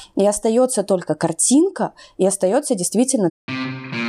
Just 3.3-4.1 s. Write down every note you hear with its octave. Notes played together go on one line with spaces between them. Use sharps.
C3
A#2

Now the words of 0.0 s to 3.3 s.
и остается только картинка, и остается действительно